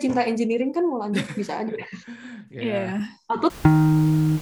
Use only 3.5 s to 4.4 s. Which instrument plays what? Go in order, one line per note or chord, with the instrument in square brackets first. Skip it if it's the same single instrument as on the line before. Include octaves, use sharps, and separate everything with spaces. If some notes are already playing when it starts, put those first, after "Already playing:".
[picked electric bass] D#3